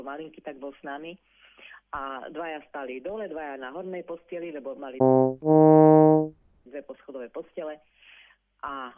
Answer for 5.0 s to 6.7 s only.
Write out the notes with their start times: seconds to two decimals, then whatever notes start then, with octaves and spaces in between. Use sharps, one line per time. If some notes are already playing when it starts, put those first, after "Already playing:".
Already playing: C3
5.45 D#3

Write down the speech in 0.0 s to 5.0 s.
malinký, tak bol s nami. A dvaja stali dole, dvaja na hornej posteli, lebo mali